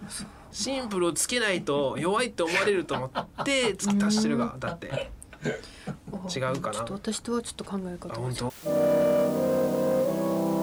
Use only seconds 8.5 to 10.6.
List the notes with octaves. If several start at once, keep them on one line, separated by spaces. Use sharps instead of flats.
F#2 D#3 G3 B3 D5
C5
C5
C3 E3 G3 C#5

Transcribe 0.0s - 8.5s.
シンプルをつけないと弱いって思われると思ってつ足してるがだって。違うかな。ちょっと私とはちょっと考え方があ本当？